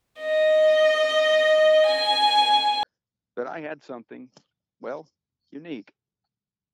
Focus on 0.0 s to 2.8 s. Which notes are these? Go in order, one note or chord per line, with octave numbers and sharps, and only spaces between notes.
D#5
G#5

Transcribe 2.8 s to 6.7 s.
that I had something, well, unique.